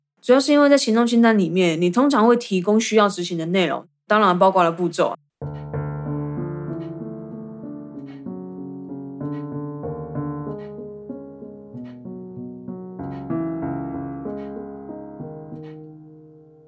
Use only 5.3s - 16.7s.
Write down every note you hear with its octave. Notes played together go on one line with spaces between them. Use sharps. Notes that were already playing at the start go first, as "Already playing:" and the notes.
D2
D2
D3
F3
E3
A3
A3
D4
C#3
F#3
C#3
C#3
D3
D3
D#2
D3
G#3
G#3
C#4
G#3
B2
F#3
B2
F#3
C#2
E3
C#2
C#2
G#3
G#3
D#4
D#3
D#3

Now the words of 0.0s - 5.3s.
主要是因为在行动清单里面，你通常会提供需要执行的内容，当然包括了步骤。